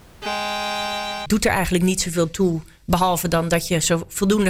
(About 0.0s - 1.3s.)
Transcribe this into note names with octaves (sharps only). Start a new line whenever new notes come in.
G#3 G5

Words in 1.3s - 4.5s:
doet er eigenlijk niet zoveel toe, behalve dan dat je zo voldoende